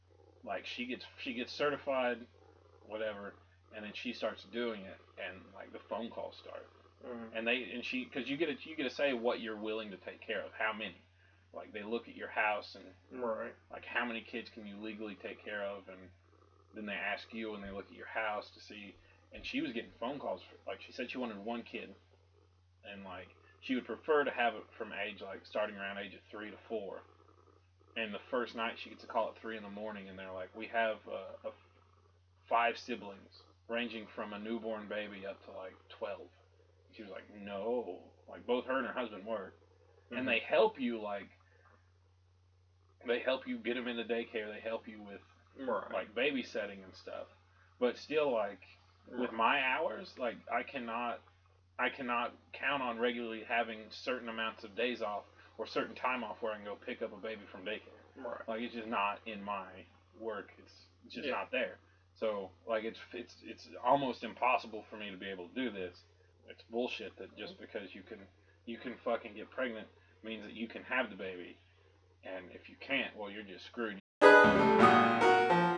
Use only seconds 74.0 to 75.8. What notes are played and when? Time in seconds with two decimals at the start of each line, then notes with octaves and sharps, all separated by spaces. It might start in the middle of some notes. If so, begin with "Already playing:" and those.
74.21 D4 G#4 B4 D#5 B5 F#6
74.44 C#2
74.55 G3 A3
74.79 G#1 A#2 F#4 D#6
75.21 F#4 A#4
75.50 F3